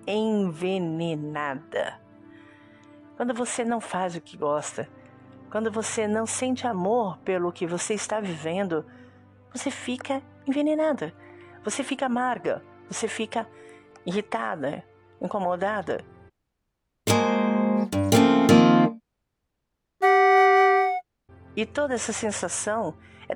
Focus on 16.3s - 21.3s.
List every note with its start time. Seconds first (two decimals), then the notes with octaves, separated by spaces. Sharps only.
17.07 F3 G#3 A#3 F#4 C5
17.92 G2
18.12 C#3 F3 F#3 A3 A#3 C4
18.49 D#3 F3 A#3 C4 F4
20.02 G4 F#5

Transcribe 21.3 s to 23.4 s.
E toda essa sensação é